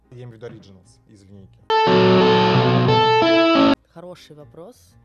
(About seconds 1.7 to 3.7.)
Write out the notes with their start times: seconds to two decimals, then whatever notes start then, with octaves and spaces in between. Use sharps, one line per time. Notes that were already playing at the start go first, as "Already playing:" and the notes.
Already playing: A4
1.87 F#3
2.21 A4
2.54 B2
2.88 A4
3.22 E4
3.55 C#4